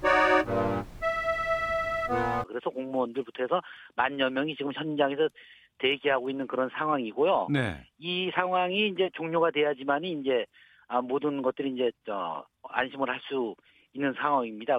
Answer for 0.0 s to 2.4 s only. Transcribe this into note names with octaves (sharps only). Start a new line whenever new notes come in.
D#4 F#4 C#5 D5
G2 A#2
E5
A#2 B3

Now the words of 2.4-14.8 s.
그래서 공무원들부터 해서 만여 명이 지금 현장에서 대기하고 있는 그런 상황이고요. 네. 이 상황이 이제 종료가 돼야지만이 이제 아, 모든 것들이 이제 어, 안심을 할 수 있는 상황입니다.